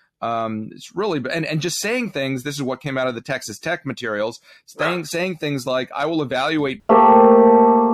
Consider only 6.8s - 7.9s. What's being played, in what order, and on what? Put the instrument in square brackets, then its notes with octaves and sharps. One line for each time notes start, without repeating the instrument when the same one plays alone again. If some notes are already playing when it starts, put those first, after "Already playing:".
[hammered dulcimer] A3 A#3 G4 C5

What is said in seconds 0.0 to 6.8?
Um, it's really, and, and just saying things, this is what came out of the Texas Tech materials, saying, saying things like, I will evaluate